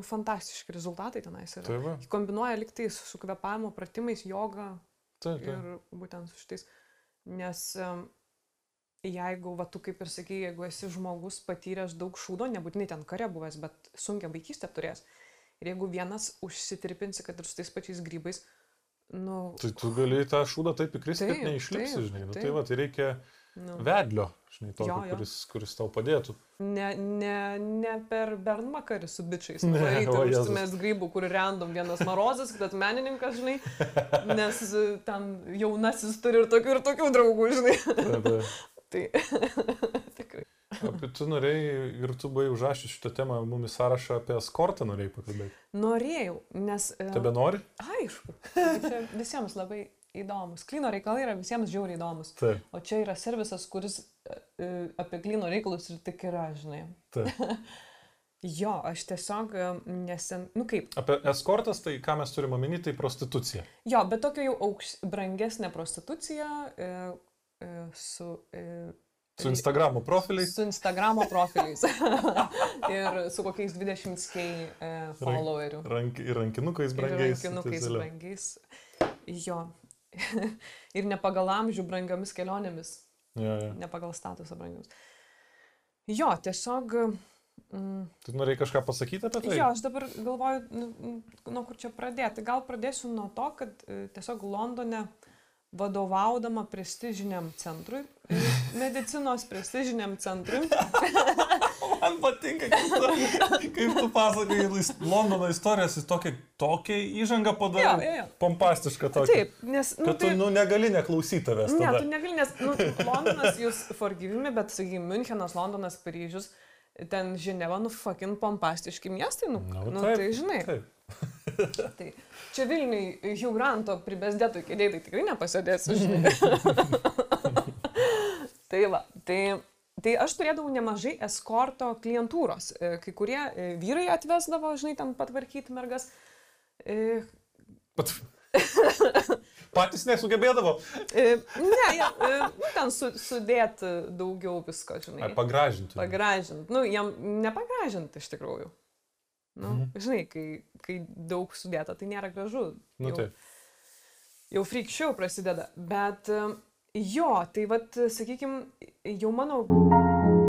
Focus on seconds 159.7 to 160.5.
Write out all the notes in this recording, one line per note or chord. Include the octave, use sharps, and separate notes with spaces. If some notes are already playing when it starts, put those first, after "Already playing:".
Already playing: F2 C#3 F3 G#3
F5 A#5
G#2 F3 G#3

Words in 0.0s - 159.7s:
fantastiški rezultatai tenais yra. taip, va. Kombinuoja liktais su kvepavimo pratimais, joga taip, taip. ir būtent su šitais. Nes jeigu, va, tu kaip ir sakai, jeigu esi žmogus patyręs daug šūdo, nebūtinai ten kare buvęs, bet sunkia vaikystė turės. Ir jeigu vienas užsitirpinsi, kad ir su tais pačiais grybais, nu, Tai tu gali tą šūdą taip įkristi, kad neišlipsi, žinai. Nu, tai va, tai reikia nu vedlio, žinai, tokio, Jo, jo. kuris, kuris tau padėtų. ne, ne, ne per bernmakarį su bičiais. Jėzus. užsimės grybų, kur random vienas marozas, kitas menininkas, žinai, nes e, ten jaunasis turi ir tokių, ir tokių draugų, žinai. Taip, taip. Tai tikrai. Apie tu norėjai ir tu buvai užrašęs šitą temą mumis sąrašą apie skortą norėjai pakalbėti. Norėjau, nes... e, Tebe nori? Aišku, tai čia visiems labai įdomus. Klino reikalai yra visiems žiauriai įdomus. Taip, O čia yra servisas, kuris e, e, apie klino reikalus ir tik yra, žinai. taip. Jo, aš tiesiog nesen, nu kaip, Apie eskortas, tai ką mes turime omeny, tai prostitucija. jo, bet tokia jau aukš, brangesnė prostitucija su... E, Su Instagramo profiliais. Su Instagramo profiliais. ir su kokiais 20 k e, followerių. Rank, ir rankinukais Ir brangiais. rankinukais taip toliau. brangiais. Jo. ir ne pagal amžių brangiomis kelionėmis. Jo, jo. ne pagal statusą brangius. Jo, tiesiog. Mm, Tu norėjai kažką pasakyti apie tai? jo, aš dabar galvoju, nu, nu, nuo kur čia pradėti. Gal pradėsiu nuo to, kad e, tiesiog Londone vadovaudama prestižiniam centrui, medicinos prestižiniam centrui. Man patinka, kaip tu, kaip tu pasakoji is- Londono istorijas, jis tokia, tokia įžanga padarė. jo, jo. Pompastiška tokia. Taip, nes... Nu, Kad tu, nu, negali neklausyti tavęs. Ne, tada. tu negali, nes nu, Londonas jūs forgyvimi, bet, sakykime, Münchenas, Londonas, Paryžius, ten Ženeva, nu, fucking pompastiški miestai, nu, Nu, nu taip, tai žinai. Taip. Tai čia Vilniui Hugh Granto pribesdėtų kėdėjai, tai tikrai nepasėdėsiu, žinai. tai va, tai, tai aš turėdavau nemažai eskorto klientūros. E, Kai kurie e, vyrai atvesdavo, žinai, ten patvarkyti mergas. E, Bet patys nesugebėdavo. e, Ne, e, nu, ten su, sudėti daugiau visko, žinai. Ai, pagražinti. Pagražinti. Nu, jam nepagražinti iš tikrųjų. Nu, Mhm. žinai, kai, kai daug sudėta, tai nėra gražu. Nu, Jau- jau frikščiau prasideda. Bet e, jo, tai vad, sakykime, jau mano